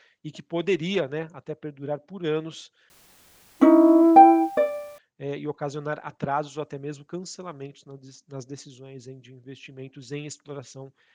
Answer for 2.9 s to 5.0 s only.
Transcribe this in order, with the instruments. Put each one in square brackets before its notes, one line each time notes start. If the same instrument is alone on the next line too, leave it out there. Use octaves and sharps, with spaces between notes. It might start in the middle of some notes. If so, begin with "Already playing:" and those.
[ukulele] C#4 D#4 [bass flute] E4
[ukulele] G5
D5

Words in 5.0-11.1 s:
é, e ocasionar atrasos ou até mesmo cancelamentos nas decisões hein, de investimentos em exploração